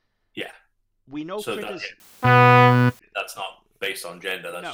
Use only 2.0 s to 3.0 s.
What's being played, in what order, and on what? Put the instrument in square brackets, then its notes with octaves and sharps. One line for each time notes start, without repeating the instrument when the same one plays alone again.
[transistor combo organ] B2 [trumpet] B3